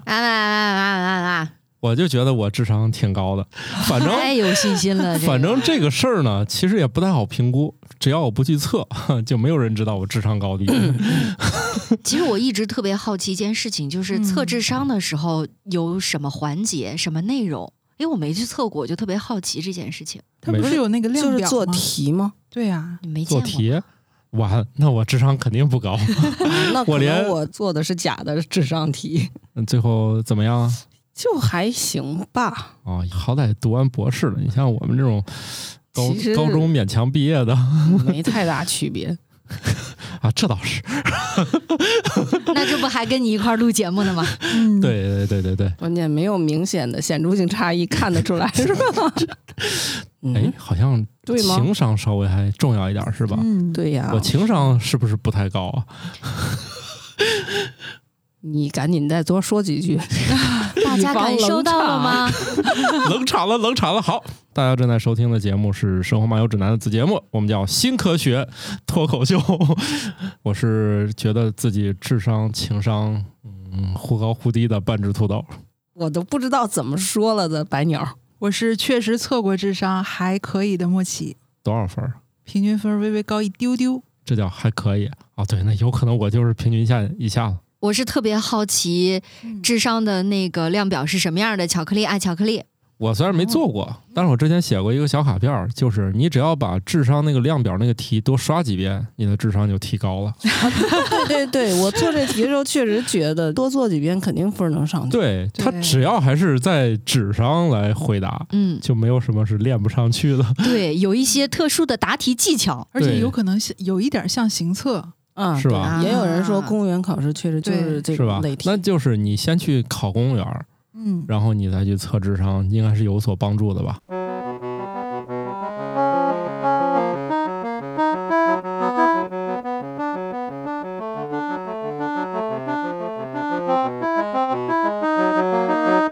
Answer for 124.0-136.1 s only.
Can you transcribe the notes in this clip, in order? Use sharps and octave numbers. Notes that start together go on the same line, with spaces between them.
F#3
B3
B2
B2
G3
B3
B2
B2
G3
G#3
C#3
C#4
F3
G#3
C#3
C#4
F3
A#3
C#3
D#4
F#3
A#3
C#3
D#4
F#3
E4
F#3
F#3
B3
E4
F#3
F#3
B3
B3
C#3
D4
F#3
B3
C#3
D4
F#3
A3
D3
D4
F#3
A3
D3
D4
F#3
A3
C3
D4
F3
A3
C3
D4
F3
C4
B2
E4
G#3
C4
B2
E4
G#3
D#4
F#3
F#3
A#3
D#4
F#3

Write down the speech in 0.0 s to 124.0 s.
啊啊啊啊啊！我就觉得我智商挺高的，反正太有信心了。反正这个事儿呢，其实也不太好评估。只要我不去测，就没有人知道我智商高低。其实我一直特别好奇一件事情，就是测智商的时候有什么环节、什么内容？因为我没去测过，我就特别好奇这件事情。它不是有那个量表就是做吗？题吗？对呀，你没见过？做题完，那我智商肯定不高。那可我连能我做的是假的智商题，嗯最后怎么样啊？就还行吧。哦，好歹读完博士了。你像我们这种高高中勉强毕业的没太大区别。啊，这倒是。那这不还跟你一块儿录节目呢吗？嗯，对对对对对。关键没有明显的显著性差异，看得出来是吧？嗯哎，好像对吗情商稍微还重要一点，是吧？嗯，对呀，我情商是不是不太高啊？你赶紧再多说几句。大家感受到了吗？冷场了，冷场了。好，大家正在收听的节目是《生活漫游指南》的子节目，我们叫新科学脱口秀。我是觉得自己智商、情商，嗯，忽高忽低的半只土豆。我都不知道怎么说了的白鸟，我是确实测过智商还可以的莫奇，多少分？平均分微微高一丢丢。这叫还可以啊？对，那有可能我就是平均线以下了。我是特别好奇智商的那个量表是什么样的。巧克力爱巧克力，我虽然没做过，但是我之前写过一个小卡片儿，就是你只要把智商那个量表那个题多刷几遍，你的智商就提高了。对对对，我做这题的时候确实觉得多做几遍肯定分能上去。对他只要还是在纸上来回答，嗯，就没有什么是练不上去的。对，有一些特殊的答题技巧。而且有可能像有一点像行测，啊，是吧也有人说啊公务员考试确实就是这是吧种类？题那。就是你先去考公务员儿，嗯，然后你再去测智商，应该是有所帮助的吧？